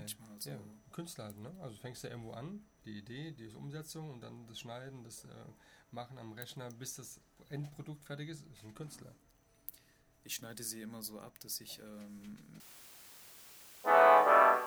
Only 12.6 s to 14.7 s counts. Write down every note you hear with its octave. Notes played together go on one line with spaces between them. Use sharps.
E3 G#3 A3 B3 C#4 D#4
B2 G3 A3 A#3 D4 A4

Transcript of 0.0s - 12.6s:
manchmal. So. Ja, Künstler halt, ne? Also fängst du irgendwo an, die Idee, die Umsetzung und dann das Schneiden, das äh, Machen am Rechner, bis das Endprodukt fertig ist, ist ein Künstler. Ich schneide sie immer so ab, dass ich ähm,